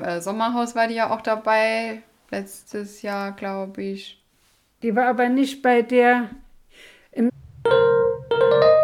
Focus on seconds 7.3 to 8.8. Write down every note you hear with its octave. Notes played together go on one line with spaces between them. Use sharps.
A#4
C5
A#4
C5
D5
D#5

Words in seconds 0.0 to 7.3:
äh, Sommerhaus, war die ja auch dabei. Letztes Jahr, glaube ich. Die war aber nicht bei der im,